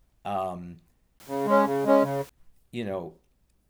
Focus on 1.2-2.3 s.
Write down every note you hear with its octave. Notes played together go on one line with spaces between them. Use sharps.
C#3
G#3 C#4
C#3
G#3 C#4
C#3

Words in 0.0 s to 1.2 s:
um,